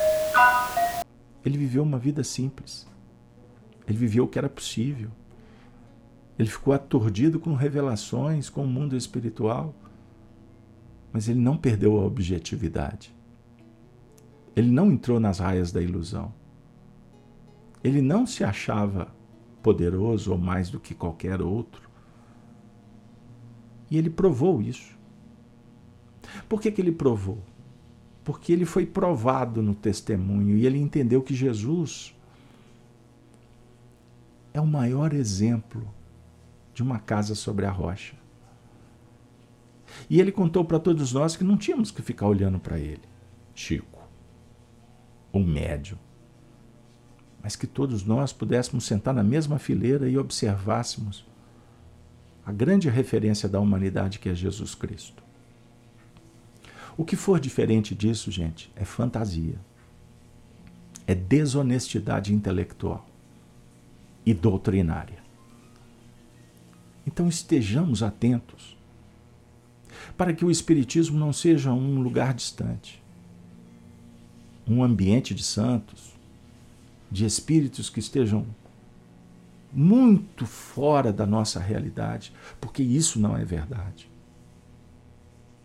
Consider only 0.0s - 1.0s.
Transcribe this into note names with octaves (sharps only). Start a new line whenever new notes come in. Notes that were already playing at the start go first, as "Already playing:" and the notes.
Already playing: D#5
F#5 B5 D#6 F#6
F5